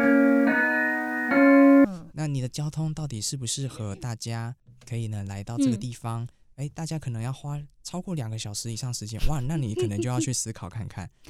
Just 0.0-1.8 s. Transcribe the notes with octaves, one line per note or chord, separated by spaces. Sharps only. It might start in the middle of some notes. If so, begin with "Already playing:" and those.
Already playing: A#3 C#4
B3 D#4
C#4 F4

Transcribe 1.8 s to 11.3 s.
那你的交通到底适不适合大家可以呢来到这个地方？哎，大家可能要花超过两个小时以上时间，哇，那你可能就要去思考看看